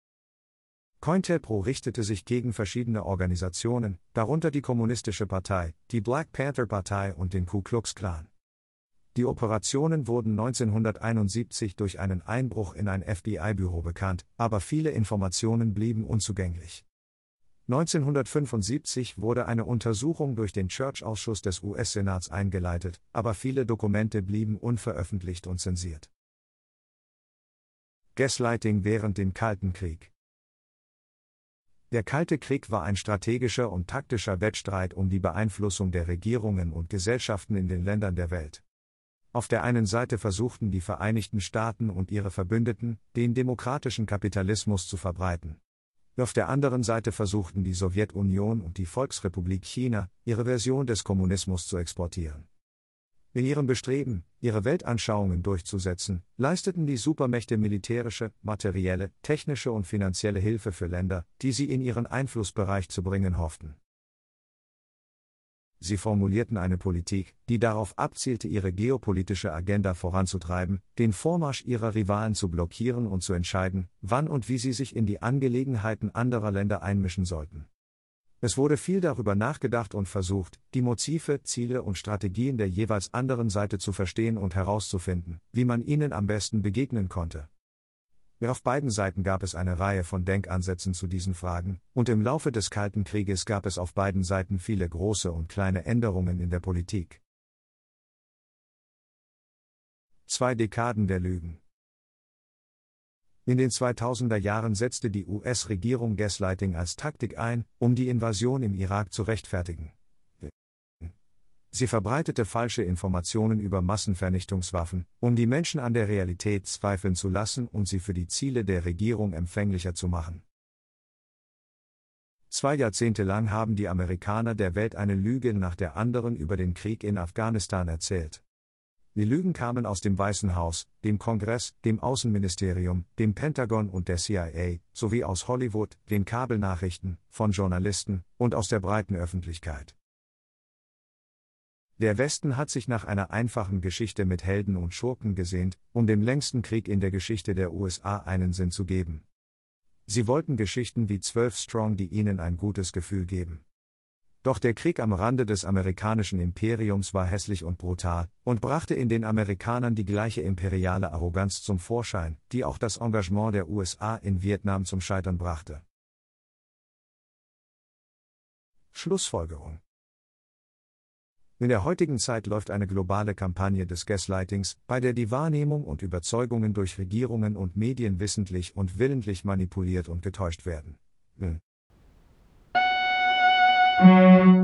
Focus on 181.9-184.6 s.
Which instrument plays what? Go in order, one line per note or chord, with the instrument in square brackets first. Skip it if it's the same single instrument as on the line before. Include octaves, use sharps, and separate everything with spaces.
[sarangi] F#5
[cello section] F#3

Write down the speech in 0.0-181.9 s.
COINTELPRO richtete sich gegen verschiedene Organisationen, darunter die Kommunistische Partei, die Black Panther Partei und den Ku Klux Klan. Die Operationen wurden 1971 durch einen Einbruch in ein FBI-Büro bekannt, aber viele Informationen blieben unzugänglich. 1975 wurde eine Untersuchung durch den Church-Ausschuss des US-Senats eingeleitet, aber viele Dokumente blieben unveröffentlicht und zensiert. Gaslighting während dem Kalten Krieg Der Kalte Krieg war ein strategischer und taktischer Wettstreit um die Beeinflussung der Regierungen und Gesellschaften in den Ländern der Welt. Auf der einen Seite versuchten die Vereinigten Staaten und ihre Verbündeten, den demokratischen Kapitalismus zu verbreiten. Auf der anderen Seite versuchten die Sowjetunion und die Volksrepublik China, ihre Version des Kommunismus zu exportieren. In ihrem Bestreben, ihre Weltanschauungen durchzusetzen, leisteten die Supermächte militärische, materielle, technische und finanzielle Hilfe für Länder, die sie in ihren Einflussbereich zu bringen hofften. Sie formulierten eine Politik, die darauf abzielte, ihre geopolitische Agenda voranzutreiben, den Vormarsch ihrer Rivalen zu blockieren und zu entscheiden, wann und wie sie sich in die Angelegenheiten anderer Länder einmischen sollten. Es wurde viel darüber nachgedacht und versucht, die Motive, Ziele und Strategien der jeweils anderen Seite zu verstehen und herauszufinden, wie man ihnen am besten begegnen konnte. Auf beiden Seiten gab es eine Reihe von Denkansätzen zu diesen Fragen, und im Laufe des Kalten Krieges gab es auf beiden Seiten viele große und kleine Änderungen in der Politik. Zwei Dekaden der Lügen. In den 2000er Jahren setzte die US-Regierung Gaslighting als Taktik ein, um die Invasion im Irak zu rechtfertigen. Sie verbreitete falsche Informationen über Massenvernichtungswaffen, um die Menschen an der Realität zweifeln zu lassen und sie für die Ziele der Regierung empfänglicher zu machen. Zwei Jahrzehnte lang haben die Amerikaner der Welt eine Lüge nach der anderen über den Krieg in Afghanistan erzählt. Die Lügen kamen aus dem Weißen Haus, dem Kongress, dem Außenministerium, dem Pentagon und der CIA, sowie aus Hollywood, den Kabelnachrichten, von Journalisten und aus der breiten Öffentlichkeit. Der Westen hat sich nach einer einfachen Geschichte mit Helden und Schurken gesehnt, um dem längsten Krieg in der Geschichte der USA einen Sinn zu geben. Sie wollten Geschichten wie 12 Strong, die ihnen ein gutes Gefühl geben. Doch der Krieg am Rande des amerikanischen Imperiums war hässlich und brutal und brachte in den Amerikanern die gleiche imperiale Arroganz zum Vorschein, die auch das Engagement der USA in Vietnam zum Scheitern brachte. Schlussfolgerung in der heutigen Zeit läuft eine globale Kampagne des Gaslightings, bei der die Wahrnehmung und Überzeugungen durch Regierungen und Medien wissentlich und willentlich manipuliert und getäuscht werden.